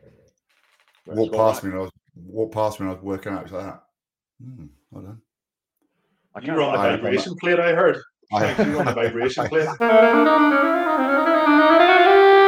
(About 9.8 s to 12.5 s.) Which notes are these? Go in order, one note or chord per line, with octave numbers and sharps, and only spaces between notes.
A#3
A3
A#3
D4
D#4
D4
C#4
E4
F4
D#4
C4
C#4
D#4
E4
D#4
D4
D#4
E4
F4
F#4
F4
G4